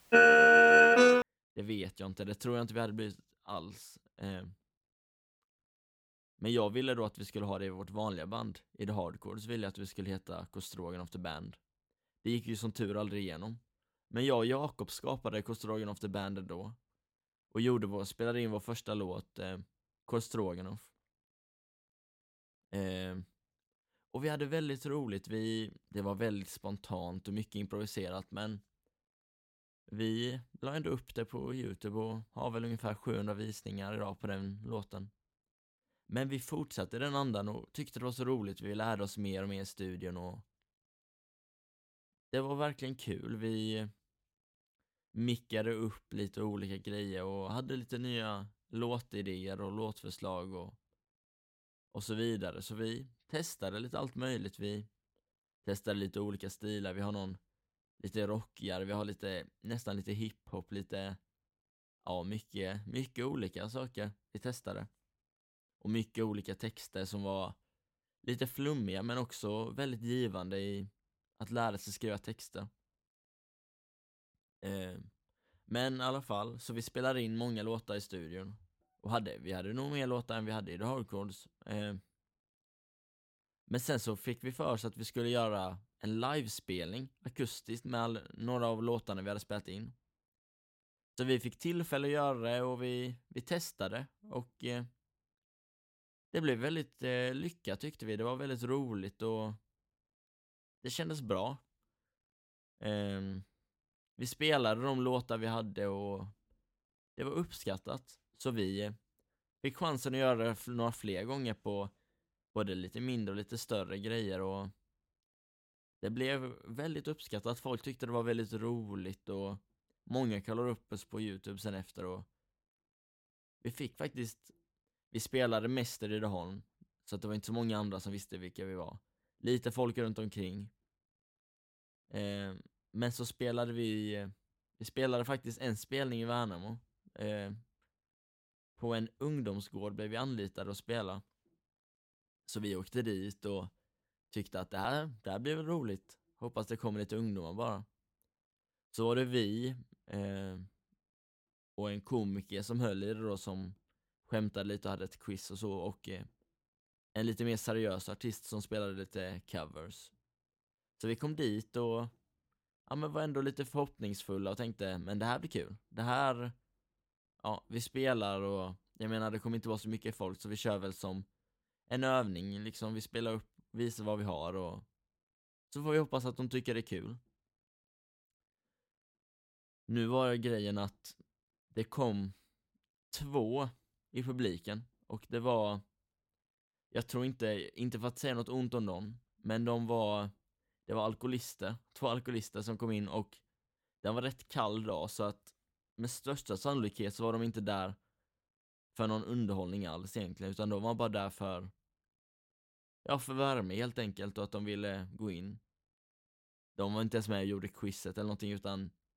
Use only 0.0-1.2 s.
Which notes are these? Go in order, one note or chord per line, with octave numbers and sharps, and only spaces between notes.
A#3 F#6
B3 B4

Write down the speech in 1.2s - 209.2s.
det vet jag inte. Det tror jag inte vi hade blivit alls. Eh. Men jag ville då att vi skulle ha det i vårt vanliga band. I The Hardcore så ville jag att vi skulle heta Kostroganoff The Band. Det gick ju som tur aldrig igenom. Men jag och Jakob skapade Kostroganoff the Band då och gjorde vår, spelade in vår första låt, eh, Kostroganoff. Eh, och vi hade väldigt roligt, vi, det var väldigt spontant och mycket improviserat men vi la ändå upp det på Youtube och har väl ungefär 700 visningar idag på den låten. Men vi fortsatte den andan och tyckte det var så roligt, vi lärde oss mer och mer i studion och det var verkligen kul, vi mickade upp lite olika grejer och hade lite nya låtidéer och låtförslag och, och så vidare. Så vi testade lite allt möjligt. Vi testade lite olika stilar. Vi har någon lite rockigare, vi har lite, nästan lite hiphop, lite, ja, mycket, mycket olika saker vi testade. Och mycket olika texter som var lite flummiga men också väldigt givande i att lära sig skriva texter. Eh, men i alla fall, så vi spelade in många låtar i studion. Och hade, vi hade nog mer låtar än vi hade i The Hardcodes. Eh, men sen så fick vi för oss att vi skulle göra en livespelning akustiskt med några av låtarna vi hade spelat in. Så vi fick tillfälle att göra det och vi, vi testade och eh, det blev väldigt eh, lyckat tyckte vi. Det var väldigt roligt och det kändes bra. Eh, vi spelade de låtar vi hade och det var uppskattat. Så vi eh, fick chansen att göra det några fler gånger på både lite mindre och lite större grejer och det blev väldigt uppskattat. Folk tyckte det var väldigt roligt och många kollade upp oss på Youtube sen efter och vi fick faktiskt vi spelade mest i Rydaholm så att det var inte så många andra som visste vilka vi var. Lite folk runt omkring. Eh, men så spelade vi, vi spelade faktiskt en spelning i Värnamo. Eh, på en ungdomsgård blev vi anlitade att spela. Så vi åkte dit och tyckte att det här, det här blir väl roligt. Hoppas det kommer lite ungdomar bara. Så var det vi eh, och en komiker som höll i det då som skämtade lite och hade ett quiz och så och eh, en lite mer seriös artist som spelade lite covers. Så vi kom dit och ja, men var ändå lite förhoppningsfulla och tänkte, men det här blir kul. Det här, ja, vi spelar och jag menar det kommer inte vara så mycket folk så vi kör väl som en övning liksom, vi spelar upp, visar vad vi har och så får vi hoppas att de tycker det är kul. Nu var grejen att det kom två i publiken och det var jag tror inte, inte för att säga något ont om dem, men de var det var alkoholister, två alkoholister som kom in och den var rätt kall dag så att med största sannolikhet så var de inte där för någon underhållning alls egentligen, utan de var bara där för ja, för värme helt enkelt och att de ville gå in. De var inte ens med och gjorde quizet eller någonting utan